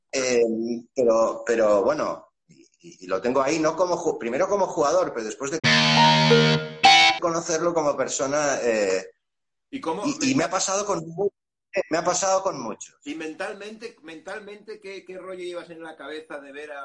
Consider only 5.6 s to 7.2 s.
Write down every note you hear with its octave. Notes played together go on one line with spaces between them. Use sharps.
D#2
A#5
A#4
E4 F#5 G5